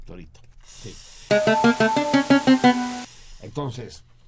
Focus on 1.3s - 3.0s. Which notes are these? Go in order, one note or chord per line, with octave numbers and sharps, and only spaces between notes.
G#3
A3
A#3
A3
D4
C#4
C#4
C4
B3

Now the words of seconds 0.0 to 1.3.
Torito. Sí.